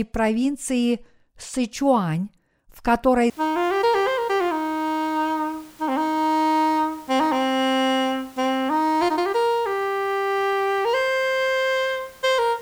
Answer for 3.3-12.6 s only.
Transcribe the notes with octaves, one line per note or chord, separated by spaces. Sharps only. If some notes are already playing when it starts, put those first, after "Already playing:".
D#4
F4
G4
A#4
G4
C5
A#4
G4
F4
D#4
D#4
C4
D#4
C4
D#4
C4
C4
D#4
F4
D#4
F4
G4
A#4
G4
A#4
C5
C5
A#4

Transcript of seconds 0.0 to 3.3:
провинции– Сычуань, в которой